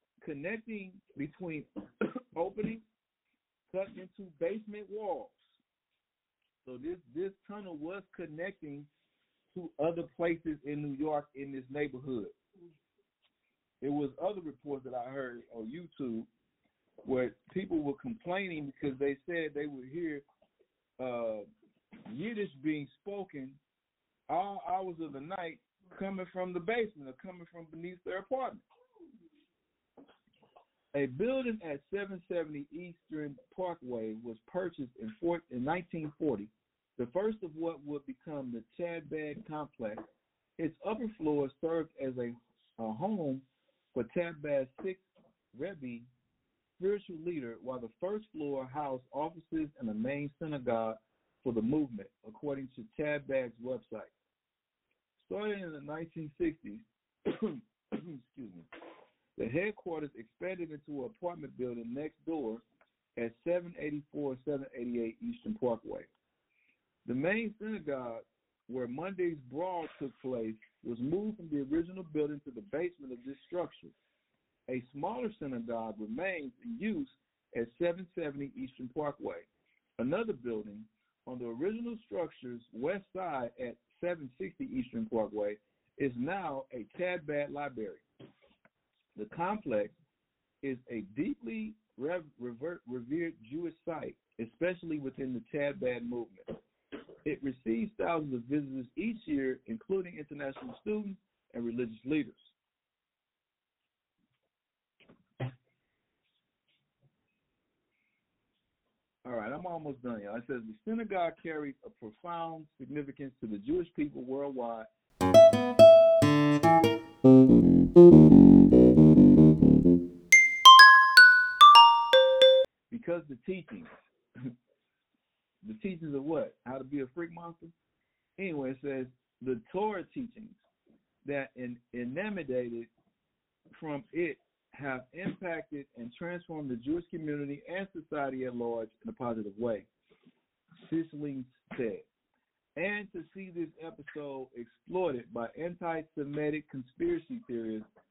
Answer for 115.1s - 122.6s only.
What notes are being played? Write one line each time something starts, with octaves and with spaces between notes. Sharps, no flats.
F#2
E5
B3
E5
D3
E3
A#4
C3
A#1
F1
F3
D#2
F#1
B1
D#2
G1
D#2
D1
F2
C7
C6
G#6
F#6
D6
A#5
C5
C5